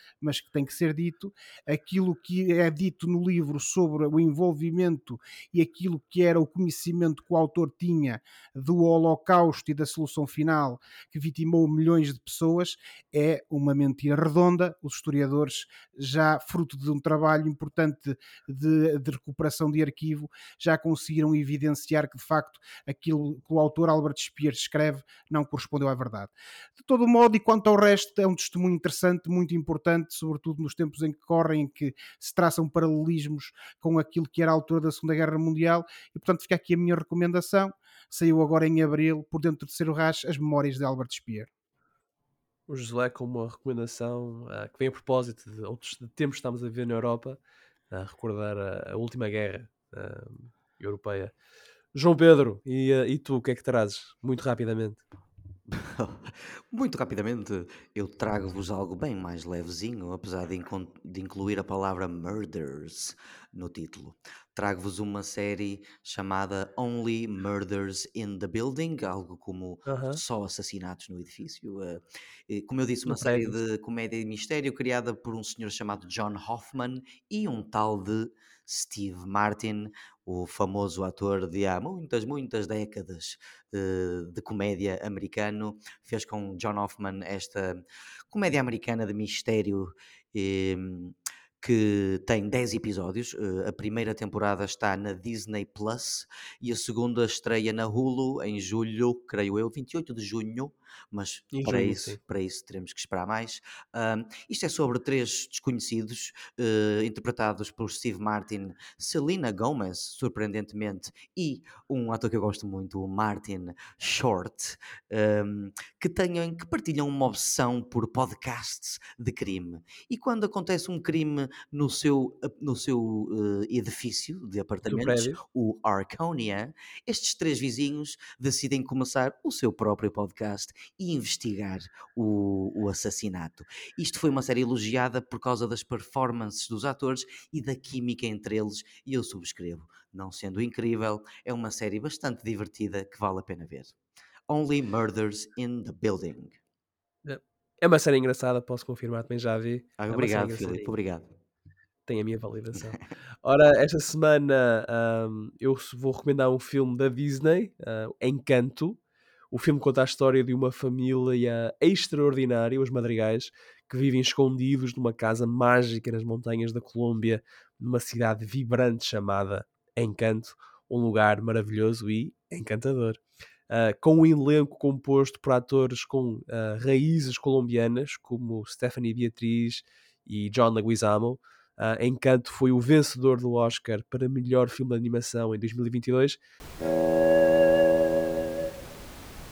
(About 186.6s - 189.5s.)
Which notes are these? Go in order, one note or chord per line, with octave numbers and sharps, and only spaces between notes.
E2 C#5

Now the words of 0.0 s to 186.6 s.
mas que tem que ser dito, aquilo que é dito no livro sobre o envolvimento e aquilo que era o conhecimento que o autor tinha do Holocausto e da solução final que vitimou milhões de pessoas é uma mentira redonda. Os historiadores, já fruto de um trabalho importante de, de, recuperação de arquivo já conseguiram evidenciar que de facto aquilo que o autor Albert Speer escreve não correspondeu à verdade. De todo modo, e quanto ao resto, é um testemunho interessante, muito importante, sobretudo nos tempos em que correm, em que se traçam paralelismos com aquilo que era a altura da Segunda Guerra Mundial, e portanto fica aqui a minha recomendação. Saiu agora em abril, por dentro do terceiro Rás, as memórias de Albert Speer o Josué com uma recomendação uh, que vem a propósito de outros tempos que estamos a viver na Europa, a recordar a, a última guerra uh, europeia. João Pedro, e, uh, e tu, o que é que trazes? Muito rapidamente. Muito rapidamente, eu trago-vos algo bem mais levezinho, apesar de, de, incluir a palavra murders no título. Trago-vos uma série chamada Only Murders in the Building, algo como só assassinatos no edifício. Uh, como eu disse, uma série de comédia e mistério criada por um senhor chamado John Hoffman e um tal de Steve Martin, o famoso ator de há muitas, muitas décadas uh, de comédia americano, fez com John Hoffman esta comédia americana de mistério. Que tem 10 episódios. Eh, a primeira temporada está na Disney Plus e a segunda estreia na Hulu em julho, creio eu, 28 de junho, mas para, junho, isso, para isso teremos que esperar mais. Um, isto é sobre três desconhecidos, uh, interpretados por Steve Martin, Selena Gomez, surpreendentemente, e um ator que eu gosto muito, o Martin Short, um, que, tenham, que partilham uma obsessão por podcasts de crime. E quando acontece um crime uh, no seu, no seu uh, edifício de apartamentos, o Arconia, estes três vizinhos decidem começar o seu próprio podcast e investigar o, o assassinato. Isto foi uma série elogiada por causa das performances dos atores e da química entre eles, e eu subscrevo. Não sendo incrível, é uma série bastante divertida que vale a pena ver. Only Murders in the Building. É uma série engraçada, posso confirmar, também já vi. Ah, é obrigado, Filipe, obrigado. Tem a minha validação. Ora, esta semana um, eu vou recomendar um filme da Disney, uh, Encanto. O filme conta a história de uma família extraordinária, os Madrigais, que vivem escondidos numa casa mágica nas montanhas da Colômbia, numa cidade vibrante chamada Encanto, um lugar maravilhoso e encantador uh, com um elenco composto por atores com uh, raízes colombianas, como Stephanie Beatriz e John Leguizamo. Uh, Encanto foi o vencedor do Oscar para melhor filme de animação em 2022